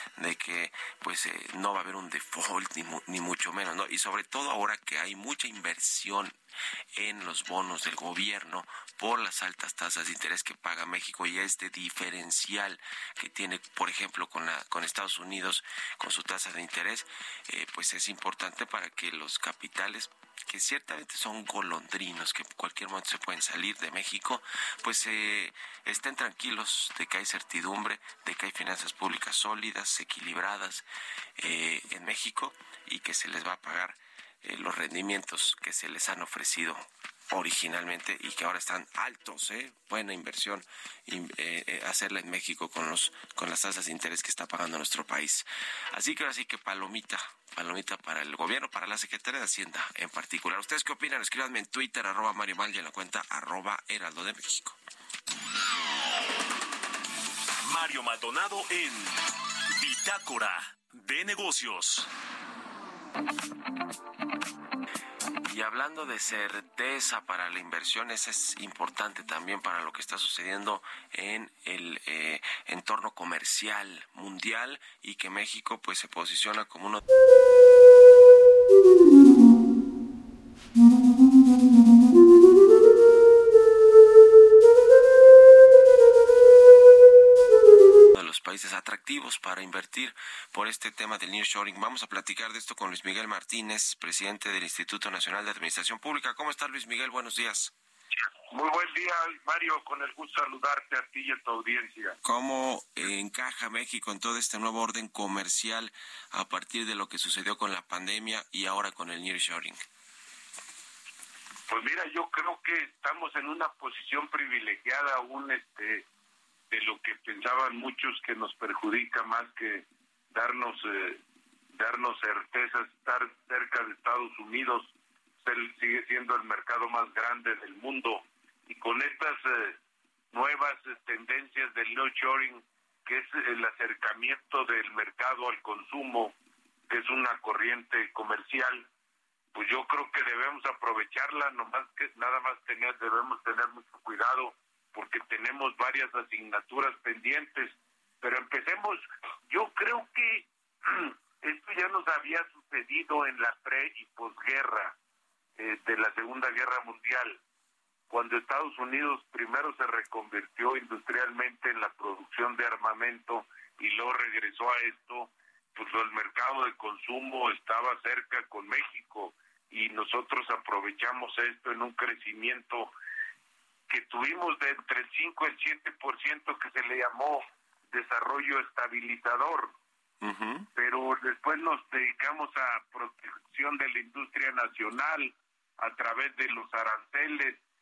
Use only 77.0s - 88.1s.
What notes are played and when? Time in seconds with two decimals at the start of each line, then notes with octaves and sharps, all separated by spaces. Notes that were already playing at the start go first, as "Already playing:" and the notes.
77.09 C5
77.27 B4
78.69 G4
78.83 F#4
78.97 F4
79.06 D4
79.11 C#4
79.25 B3
79.38 A#3
80.75 A#3
80.90 B3
81.03 B3
81.17 C4
81.31 C4
81.45 B3
81.59 B3
81.72 A#3
81.85 A#3
82.00 B3
82.14 F4
82.27 F4
82.41 F#4
82.55 G4
82.68 A4
82.82 A#4
82.96 A#4
83.51 A4
84.62 A#4
84.75 B4
84.89 C5
85.03 C5
85.71 B4
85.85 B4
85.99 A#4
86.13 A#4
86.27 B4
87.37 B4
87.50 A4
87.64 G#4
87.79 G4
87.92 G#4